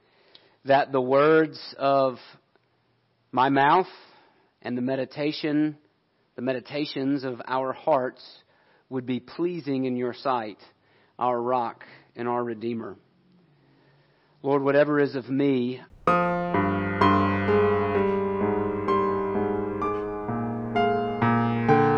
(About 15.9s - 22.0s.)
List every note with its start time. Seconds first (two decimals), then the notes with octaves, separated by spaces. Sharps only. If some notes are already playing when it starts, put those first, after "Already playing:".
16.07 F3 D#6
16.54 G2
17.01 G2 C6
17.48 G#3
17.95 G3
18.41 G#2
18.88 G3 C6
19.35 G#2
19.82 G#3 D6
20.28 A#2
20.75 G#3 F5
21.22 A#2
21.69 D3 G5